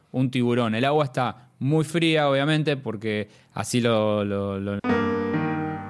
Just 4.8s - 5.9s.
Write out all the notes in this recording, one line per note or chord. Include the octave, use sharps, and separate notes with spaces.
B3
G2 A#3
D#3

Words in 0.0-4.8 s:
un tiburón. El agua está muy fría, obviamente, porque así lo,